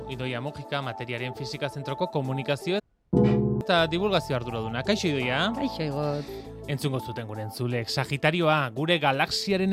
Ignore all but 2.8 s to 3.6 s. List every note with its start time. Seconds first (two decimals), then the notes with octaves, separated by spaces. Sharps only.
3.13 C#2 B2 G#3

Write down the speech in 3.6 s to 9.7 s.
eta divulgazio arduraduna. Kaixo idoia? Kaixo egot. Entzungo zuten gure entzulek, Sagitarioa, gure galaxiaren